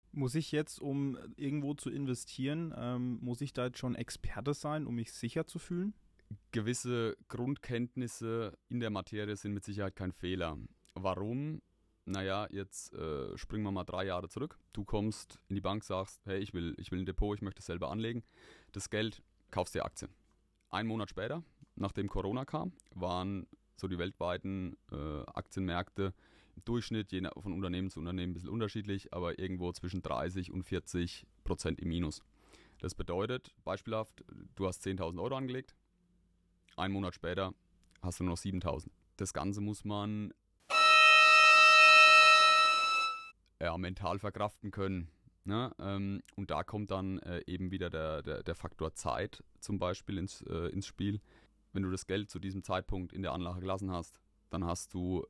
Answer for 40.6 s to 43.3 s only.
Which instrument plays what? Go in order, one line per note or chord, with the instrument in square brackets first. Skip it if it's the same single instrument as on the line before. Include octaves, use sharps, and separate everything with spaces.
[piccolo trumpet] D#5 [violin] E6